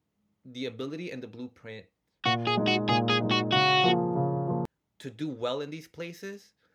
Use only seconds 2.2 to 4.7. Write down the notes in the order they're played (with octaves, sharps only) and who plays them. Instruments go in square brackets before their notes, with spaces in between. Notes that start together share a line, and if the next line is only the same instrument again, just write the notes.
[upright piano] A#2 [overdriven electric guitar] F#4
[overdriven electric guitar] G#4
[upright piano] G#3 D#4
[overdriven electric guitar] F#4
[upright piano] A#2 [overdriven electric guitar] G#4
[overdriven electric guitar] G#4
[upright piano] G#3 D#4
[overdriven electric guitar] F#4
[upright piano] C#3 [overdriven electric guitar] F#4
[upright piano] F3 A#3 F4 G#4
C#3
F3 A#3 F4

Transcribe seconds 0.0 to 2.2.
the ability and the blueprint